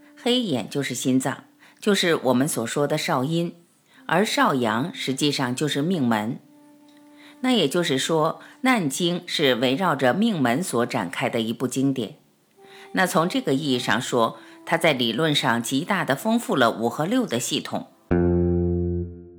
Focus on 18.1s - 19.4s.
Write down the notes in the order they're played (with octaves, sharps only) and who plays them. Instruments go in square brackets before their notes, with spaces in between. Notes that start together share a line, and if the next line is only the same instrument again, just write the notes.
[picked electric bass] F2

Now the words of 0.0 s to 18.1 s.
黑眼就是心脏，就是我们所说的少阴，而少阳实际上就是命门。那也就是说，《难经》是围绕着命门所展开的一部经典。那从这个意义上说，它在理论上极大的丰富了五和六的系统，